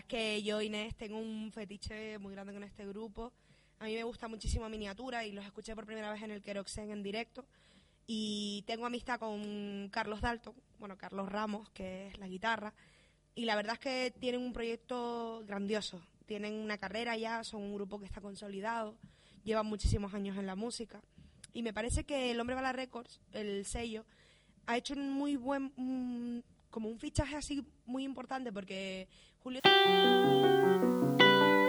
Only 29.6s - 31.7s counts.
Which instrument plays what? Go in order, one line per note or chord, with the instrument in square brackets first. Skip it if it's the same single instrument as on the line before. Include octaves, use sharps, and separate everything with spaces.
[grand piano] F#4 [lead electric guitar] G4
[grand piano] F#3
B3
C#3
F#4
F#3
B3
C#3
[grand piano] G3 [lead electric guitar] B4
[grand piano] D4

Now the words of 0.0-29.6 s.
es que yo, Inés, tengo un fetiche muy grande con este grupo. A mí me gusta muchísimo Miniatura y los escuché por primera vez en el Keroxen en directo. Y tengo amistad con Carlos Dalton, bueno, Carlos Ramos, que es la guitarra. Y la verdad es que tienen un proyecto grandioso. Tienen una carrera ya, son un grupo que está consolidado, llevan muchísimos años en la música. Y me parece que el Hombre Bala Records, el sello, ha hecho un muy buen, un- como un fichaje así muy importante, porque Julio